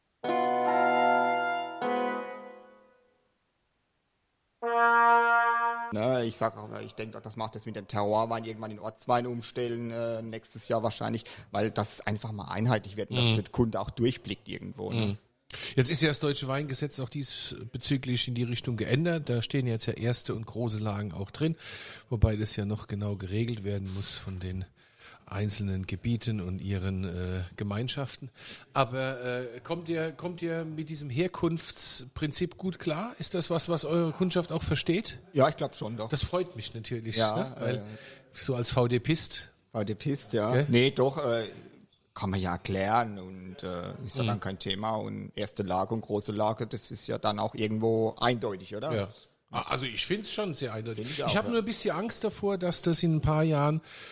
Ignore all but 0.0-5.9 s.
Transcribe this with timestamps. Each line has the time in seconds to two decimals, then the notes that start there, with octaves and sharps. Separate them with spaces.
0.24 B2 B3 F4
0.65 E4 F5 A5 A#5
1.82 G#3 B3 F#4 B4 C5
4.62 A#3